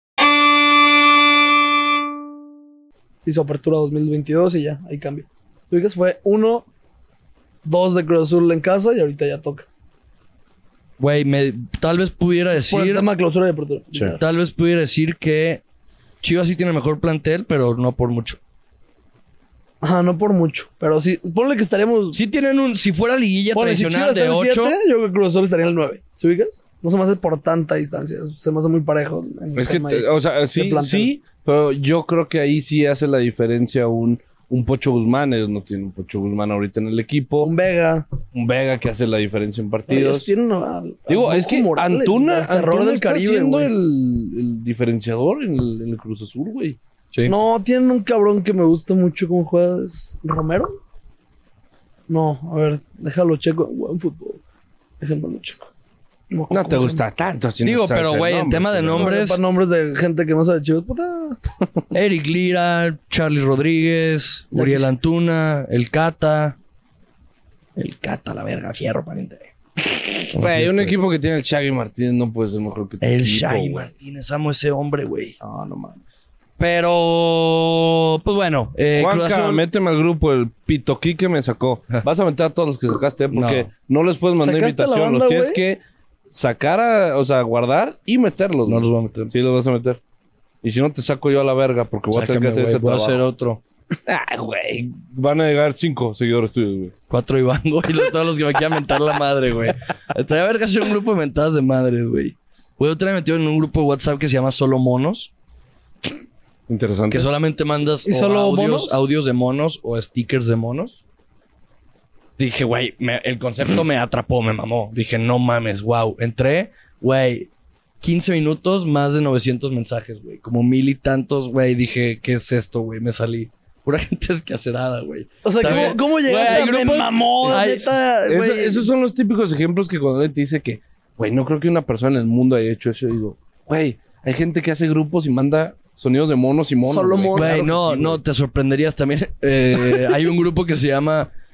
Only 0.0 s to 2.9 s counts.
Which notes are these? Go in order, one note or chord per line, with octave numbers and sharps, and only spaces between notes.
D4 D6